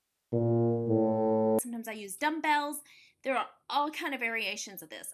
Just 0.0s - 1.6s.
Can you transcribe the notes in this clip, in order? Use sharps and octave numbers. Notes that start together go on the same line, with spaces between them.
A#2
A2